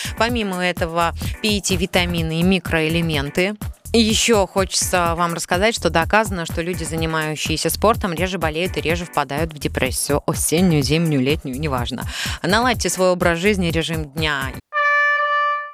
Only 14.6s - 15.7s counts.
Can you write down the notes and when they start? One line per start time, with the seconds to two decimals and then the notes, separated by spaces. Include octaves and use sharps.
14.74 D5
15.18 D5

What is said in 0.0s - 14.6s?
Помимо этого, пейте витамины и микроэлементы. Еще хочется вам рассказать, что доказано, что люди, занимающиеся спортом, реже болеют и реже впадают в депрессию. Осеннюю, зимнюю, летнюю, неважно. Наладьте свой образ жизни, режим дня.